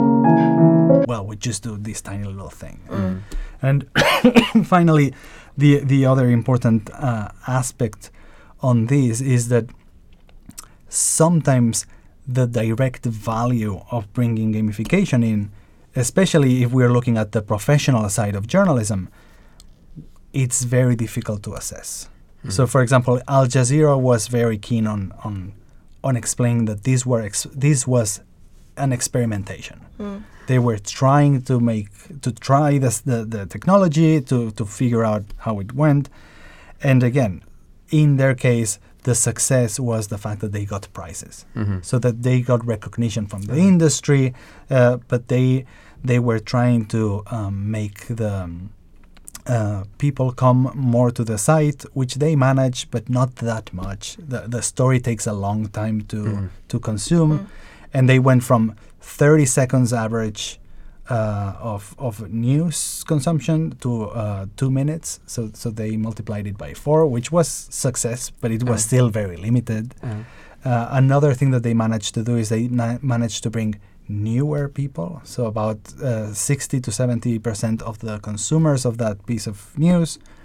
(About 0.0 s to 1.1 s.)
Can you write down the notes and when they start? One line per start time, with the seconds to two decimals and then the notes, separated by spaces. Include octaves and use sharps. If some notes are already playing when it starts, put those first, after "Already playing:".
Already playing: C#3 A#3
0.24 E3 G#5
0.58 E3
0.89 C#4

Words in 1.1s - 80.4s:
Well, we just do this tiny little thing. Mm. And finally, the the other important uh, aspect on this is that sometimes the direct value of bringing gamification in, especially if we're looking at the professional side of journalism, it's very difficult to assess. So, for example, Al Jazeera was very keen on on on explaining that these were ex- this was an experimentation Mm. they were trying to make to try this, the the technology to to figure out how it went and again in their case the success was the fact that they got prizes Mhm. so that they got recognition from the Mhm. industry uh, but they they were trying to um, make the um, uh, people come more to the site, which they manage, but not that much. The, the story takes a long time to Mhm. to consume, Mm. and they went from 30 seconds average uh, of of news consumption to uh, two minutes. So so they multiplied it by four, which was success, but it was Yeah. still very limited. Yeah. Uh, another thing that they managed to do is they na- managed to bring newer people. So about uh, 60 to 70 percent of the consumers of that piece of news